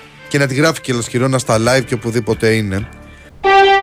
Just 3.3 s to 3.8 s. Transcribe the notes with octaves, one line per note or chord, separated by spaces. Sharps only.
G4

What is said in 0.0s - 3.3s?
Και να τη γράφει και Χιρόνα στα live και οπουδήποτε είναι.